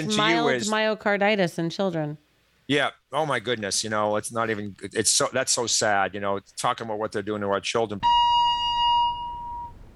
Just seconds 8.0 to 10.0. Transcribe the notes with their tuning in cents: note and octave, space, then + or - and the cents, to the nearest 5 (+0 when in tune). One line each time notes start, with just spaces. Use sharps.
A#5 +40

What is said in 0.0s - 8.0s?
like to mild you is, myocarditis in children. yeah. Oh my goodness. You know, it's not even. It's so that's so sad. You know, talking about what they're doing to our children,